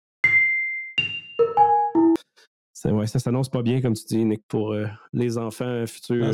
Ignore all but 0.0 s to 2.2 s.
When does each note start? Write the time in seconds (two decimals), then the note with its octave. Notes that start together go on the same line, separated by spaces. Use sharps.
0.24 C7
0.98 F7
1.39 A#4
1.57 G#5
1.95 E4